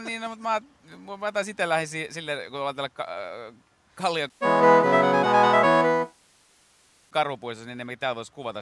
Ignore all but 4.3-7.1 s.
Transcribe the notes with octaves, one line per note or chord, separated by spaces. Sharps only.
E3 G#3 B3 C#5
B4
C#3 F#3 B3 B4
E5
F#5
G#5
B2 G#3 B3 F#5
G#5
F#5
E5
E3 B3 C#5
B4